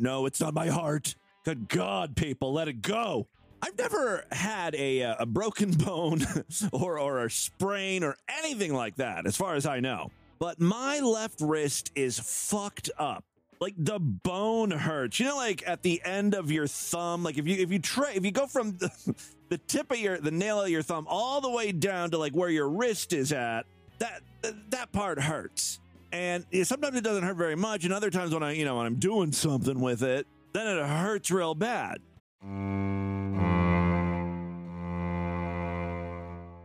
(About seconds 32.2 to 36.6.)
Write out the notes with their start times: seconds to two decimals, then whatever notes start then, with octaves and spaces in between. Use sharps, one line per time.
32.45 G2
33.35 F2
34.69 F2